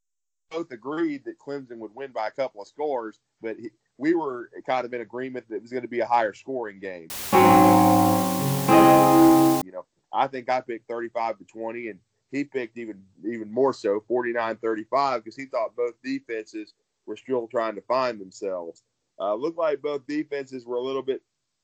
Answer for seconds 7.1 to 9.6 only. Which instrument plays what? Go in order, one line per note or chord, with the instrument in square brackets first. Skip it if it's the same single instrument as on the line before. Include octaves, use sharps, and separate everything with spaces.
[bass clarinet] G#2 [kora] F#3 C4 C#4
[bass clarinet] C#3
[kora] C4 G#4 D#5 [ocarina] E4